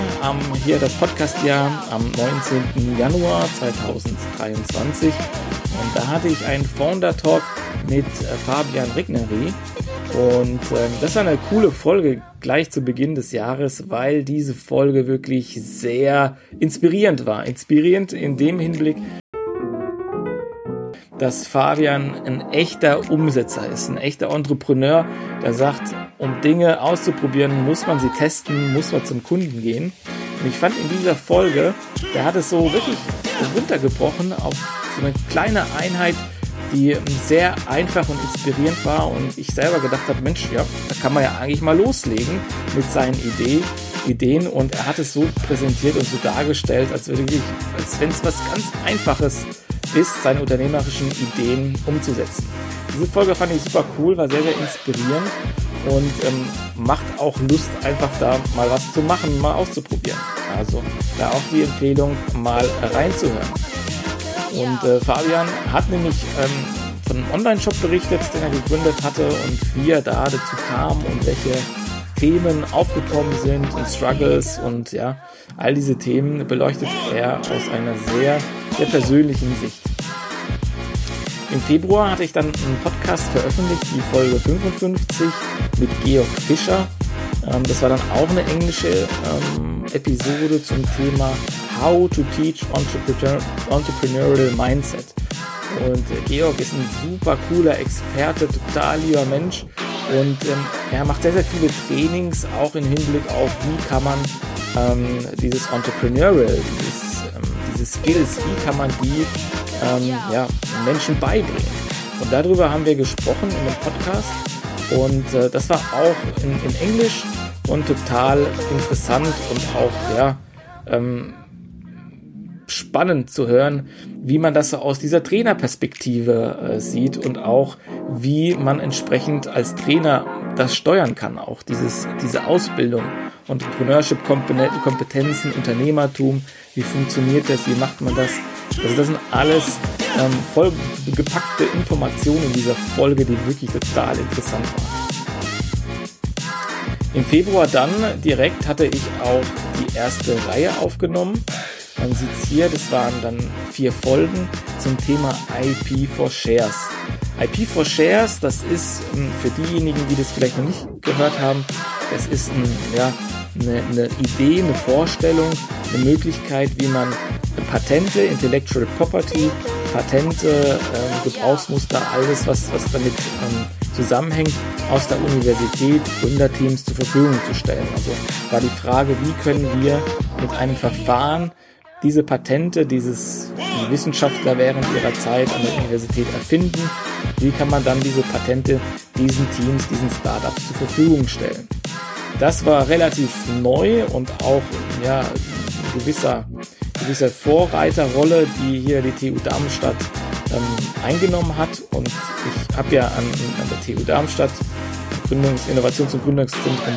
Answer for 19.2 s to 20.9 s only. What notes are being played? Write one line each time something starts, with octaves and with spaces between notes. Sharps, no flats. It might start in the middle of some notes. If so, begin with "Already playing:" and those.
A4
F4
F#4
A#2 G3 B3 F4
E4
F#4
F4
F#4
G4
D3 F3 A3 G#4
B4
A#4
A#4
B2 F#3 B3 A4